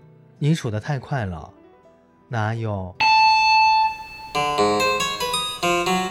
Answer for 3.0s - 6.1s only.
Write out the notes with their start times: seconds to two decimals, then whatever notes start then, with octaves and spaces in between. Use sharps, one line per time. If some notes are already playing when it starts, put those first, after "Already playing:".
3.01 A5
4.35 D3
4.58 G#2
4.80 C5
5.00 C#5
5.21 B4
5.34 D#6
5.63 F3
5.86 F#3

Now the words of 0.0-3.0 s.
：“你数的太快了，哪有？